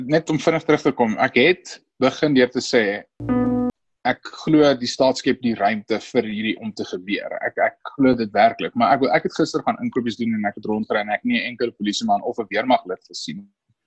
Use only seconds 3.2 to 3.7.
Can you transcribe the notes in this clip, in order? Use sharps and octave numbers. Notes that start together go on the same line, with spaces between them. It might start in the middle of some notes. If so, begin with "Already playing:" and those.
Already playing: A#1 A#2
B3
B3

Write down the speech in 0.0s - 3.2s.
net om vinnig terug te kom. Ek het begin deur te sê